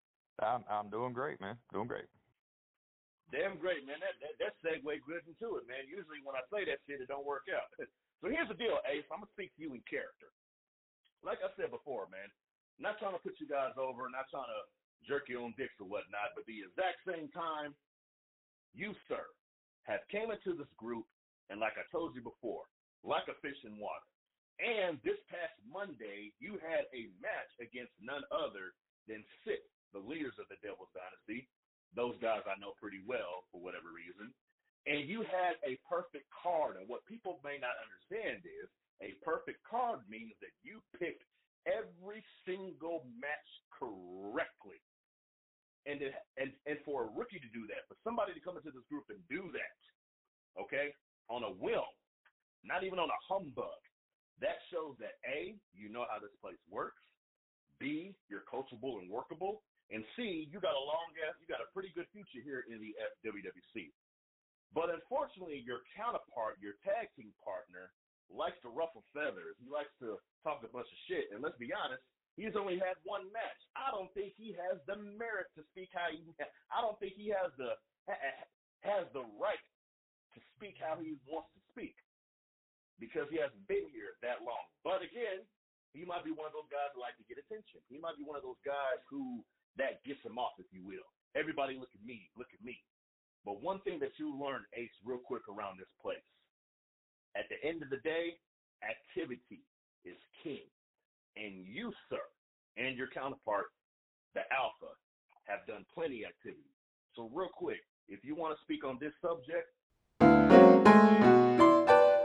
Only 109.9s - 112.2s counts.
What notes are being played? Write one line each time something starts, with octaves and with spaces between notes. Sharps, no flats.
D2 B3 E4 F5
F#3 G#3 A#3 C4 C#4 F#4
G#3 A3 G#5 C6
B2 F#4
E4 D5 C6
B4 D5 G5 A5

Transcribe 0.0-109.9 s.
I'm I'm doing great, man. Doing great. Damn great, man. That that, that segue good into it, man. Usually when I say that shit, it don't work out. so here's the deal, Ace. I'm gonna speak to you in character. Like I said before, man. Not trying to put you guys over, not trying to jerk your own dicks or whatnot, but the exact same time, you, sir, have came into this group, and like I told you before, like a fish in water and this past Monday, you had a match against none other than Sith, the leaders of the Devil's Dynasty. Those guys I know pretty well for whatever reason. And you had a perfect card. And what people may not understand is a perfect card means that you picked every single match correctly. And, it, and and for a rookie to do that, for somebody to come into this group and do that, okay, on a whim, not even on a humbug, that shows that A, you know how this place works. B, you're coachable and workable. And C, you got a long ass, you got a pretty good future here in the WWC. But unfortunately, your counterpart, your tag team partner, likes to ruffle feathers. He likes to talk a bunch of shit. And let's be honest, he's only had one match. I don't think he has the merit to speak how he. I don't think he has the has the right to speak how he wants to speak because he hasn't been here that long. But again, he might be one of those guys who like to get attention. He might be one of those guys who that gets him off, if you will. Everybody look at me, look at me. But one thing that you learn, Ace, real quick around this place, at the end of the day, activity is king. And you, sir, and your counterpart, the Alpha, have done plenty of activity. So real quick, if you want to speak on this subject,